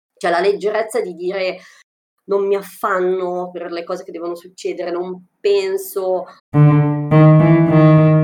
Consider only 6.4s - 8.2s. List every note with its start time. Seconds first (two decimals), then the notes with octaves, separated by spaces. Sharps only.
6.54 D3
7.11 D#3
7.40 E3
7.68 D#3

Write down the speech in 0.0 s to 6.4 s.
Cioè la leggerezza di dire non mi affanno per le cose che devono succedere, non penso